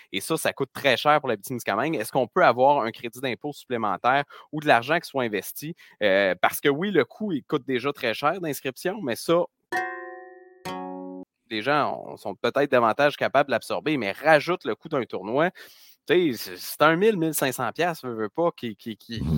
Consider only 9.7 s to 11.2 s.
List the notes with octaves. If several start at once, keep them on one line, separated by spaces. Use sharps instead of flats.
F4 F#4 C5 F#5 A6 A#6
F#3 C#4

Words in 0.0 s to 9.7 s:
Et ça, ça coûte très cher pour la petite Miscamingue. Est-ce qu'on peut avoir un crédit d'impôt supplémentaire ou de l'argent qui soit investi? Euh, parce que oui, le coût, il coûte déjà très cher d'inscription, mais ça,